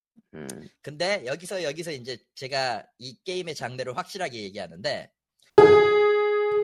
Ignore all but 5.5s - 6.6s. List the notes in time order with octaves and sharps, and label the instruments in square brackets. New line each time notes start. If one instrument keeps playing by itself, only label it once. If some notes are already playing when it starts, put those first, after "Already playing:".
[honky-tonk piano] G#4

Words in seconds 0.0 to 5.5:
음, 근데 여기서 여기서 이제 제가 이 게임의 장르를 확실하게 얘기하는데